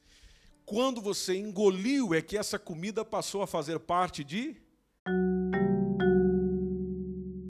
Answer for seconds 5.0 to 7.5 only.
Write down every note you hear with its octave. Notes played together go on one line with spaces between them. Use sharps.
D2 F#3 F#4
C#3 E3 G3 A#3 G4
D2 F#3 F#4